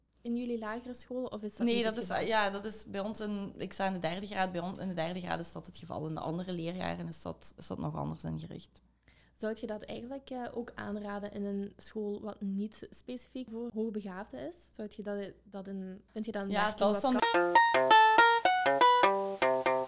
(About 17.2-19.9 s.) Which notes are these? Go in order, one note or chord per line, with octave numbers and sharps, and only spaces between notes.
A#4
F3
A#5
C3
A4
A#4
F#5
C#3
B4
G3
C3
C3